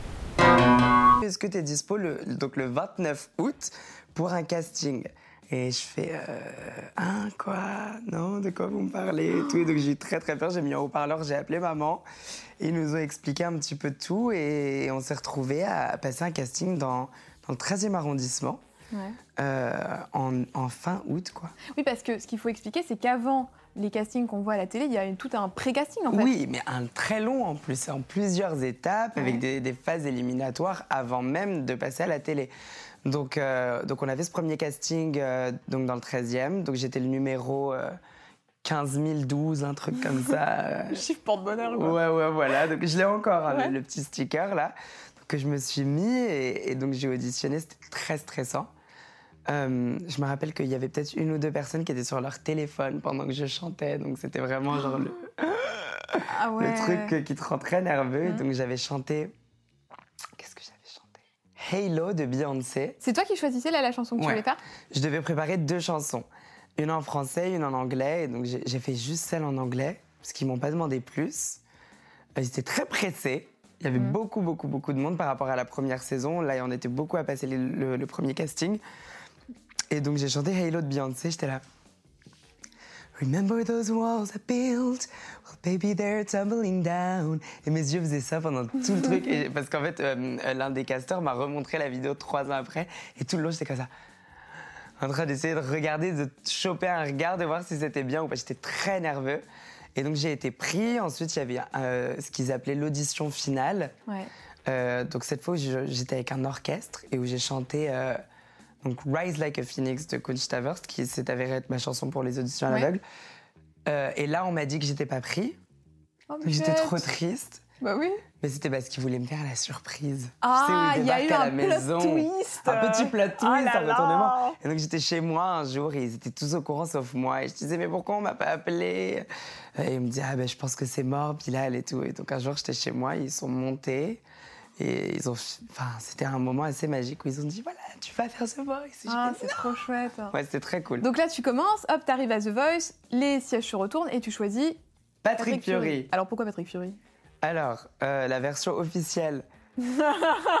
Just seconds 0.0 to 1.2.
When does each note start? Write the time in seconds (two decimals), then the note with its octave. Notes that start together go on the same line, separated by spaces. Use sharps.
0.39 B2 F3
0.58 B2
0.79 B2 B5 C#6 D#6